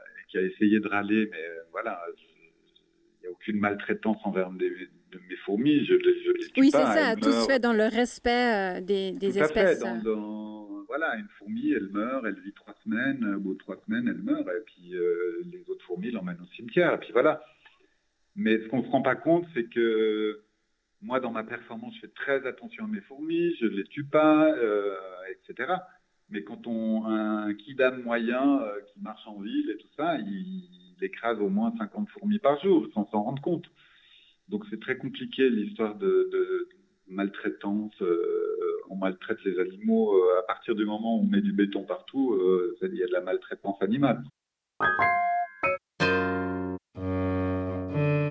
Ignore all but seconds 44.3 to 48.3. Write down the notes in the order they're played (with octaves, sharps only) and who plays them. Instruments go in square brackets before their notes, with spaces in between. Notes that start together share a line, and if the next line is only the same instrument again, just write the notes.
[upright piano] D#6 G6 G#6
[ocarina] F5 [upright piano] C6 G#6 C7
[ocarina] C#5 [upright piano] E6 C#7 D#7
[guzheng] F#2 F4 C5 D#5 C6
[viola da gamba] F#2
D3